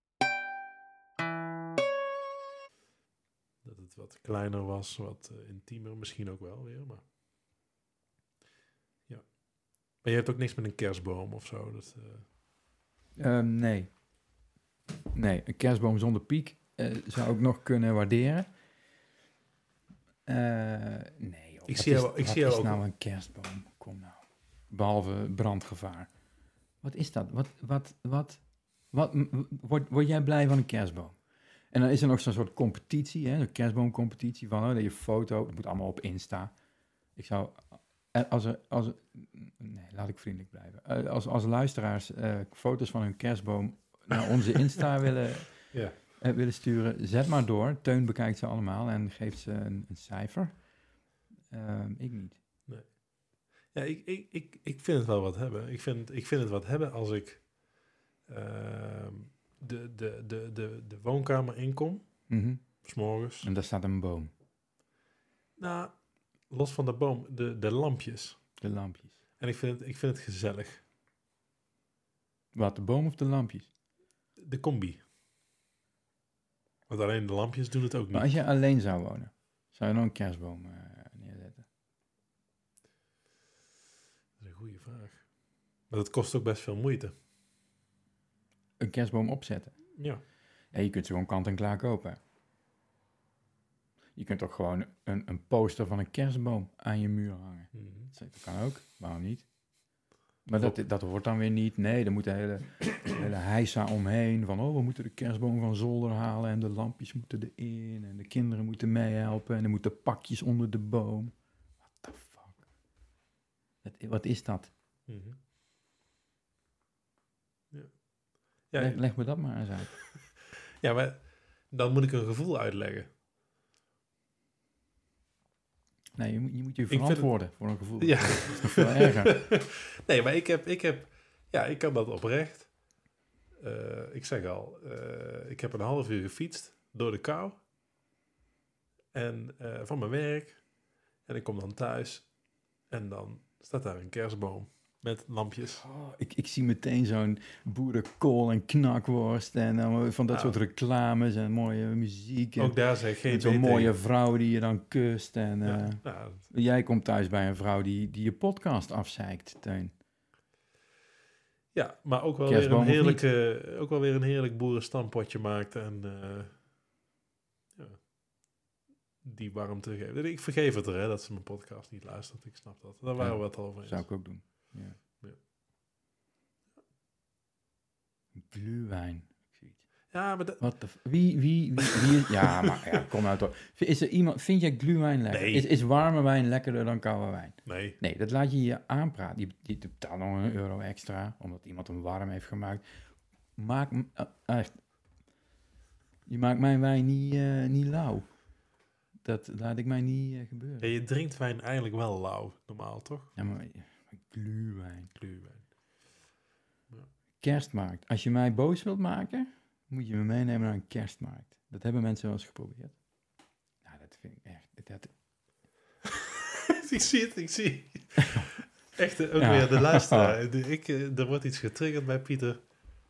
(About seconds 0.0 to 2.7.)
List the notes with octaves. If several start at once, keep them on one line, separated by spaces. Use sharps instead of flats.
G5
E3
C#5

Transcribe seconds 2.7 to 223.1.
Dat het wat kleiner was, wat intiemer misschien ook wel weer. Maar ja. Maar je hebt ook niks met een kerstboom of zo. Dat, eh, Ehm, nee. Nee, een kerstboom zonder piek eh, zou ik nog kunnen waarderen. Eh, nee, joh, Ik wat zie jou- is, ik wat zie jou is ook- nou een kerstboom? Kom nou. Behalve brandgevaar. Wat is dat? Wat, wat, wat, wat, word, word jij blij van een kerstboom? En dan is er nog zo'n soort competitie, hè, een kerstboomcompetitie van, oh, dat je foto, dat moet allemaal op Insta. Ik zou, eh, als er, als er- nee, laat ik vriendelijk blijven. Eh, als, als luisteraars eh, foto's van hun kerstboom naar onze Insta willen, ja. eh, willen sturen, zet maar door. Teun bekijkt ze allemaal en geeft ze een, een cijfer. Ehm, ik niet. Ja, ik, ik, ik, ik vind het wel wat hebben. Ik vind, ik vind het wat hebben als ik ehm, de, de, de, de, de woonkamer inkom, Mhm. s'morgens. En daar staat een boom, Nou, los van de boom, de, de lampjes. de lampjes. En ik vind, het, ik vind het gezellig. Wat, de boom of de lampjes? De combi. Want alleen de lampjes doen het ook niet. Maar als je alleen zou wonen, zou je dan een kerstboom eh, neerzetten? Dat is een goede vraag. Maar dat kost ook best veel moeite. Een kerstboom opzetten? Ja. Ja, je kunt ze gewoon kant en klaar kopen. Je kunt toch gewoon een, een poster van een kerstboom aan je muur hangen. Mhm. Dat kan ook, waarom niet? Maar dat, dat hoort dan weer niet. Nee, er moet een hele, een hele heisa omheen. Van, oh, we moeten de kerstboom van zolder halen en de lampjes moeten erin. En de kinderen moeten meehelpen en er moeten pakjes onder de boom. What the fuck? Wat, wat is dat? Mhm. Ja. Ja, leg, leg me dat maar eens uit. ja, maar dan moet ik een gevoel uitleggen. Nee, je moet je, moet je het- verantwoorden voor een gevoel. Ja. Dat is nog veel erger. Nee, maar ik heb, ik heb, ja, ik kan dat oprecht. Eh, ik zeg al, eh, ik heb een half uur gefietst door de kou. En eh, van mijn werk. En ik kom dan thuis. En dan staat daar een kerstboom met lampjes. Oh, ik, ik zie meteen zo'n boerenkool en knakworst en dan van dat soort reclames en mooie muziek. En Ook daar zeg geen zo'n mooie vrouw die je dan kust. En Ja, eh, jij komt thuis bij een vrouw die, die je podcast afzeikt, Teun. ja, maar ook wel, weer een heerlijke, ook wel weer een heerlijk boerenstampotje maakt. En eh, ja, die warmte geeft. Ik vergeef het er, hè, dat ze mijn podcast niet luistert. Ik snap dat. Daar waren we het al over eens. Zou ik ook doen. Ja. Ja. Gluwijn. Ja, maar dat, Wat de... f- Wie, wie, wie, wie. Ja, maar ja, kom nou toch. Is er iemand... Vind jij gluwijn lekker? Nee. Is, is warme wijn lekkerder dan koude wijn? nee. Nee, dat laat je je aanpraten. Je, je betaalt nog een euro extra, omdat iemand hem warm heeft gemaakt. Maak... hem- eh, echt. Je maakt mijn wijn niet, eh, niet lauw. Dat laat ik mij niet eh, gebeuren. Ja, je drinkt wijn eigenlijk wel lauw, normaal toch? Ja, maar, gluwijn. Gluwijn. Kerstmarkt. Als je mij boos wilt maken, moet je me meenemen naar een kerstmarkt. Dat hebben mensen wel eens geprobeerd. Nou, dat vind ik echt... Dat, ik zie het, ik zie. Echt, eh, ook Ja. weer de luisteraar. De- Ik, eh, er wordt iets getriggerd bij Pieter.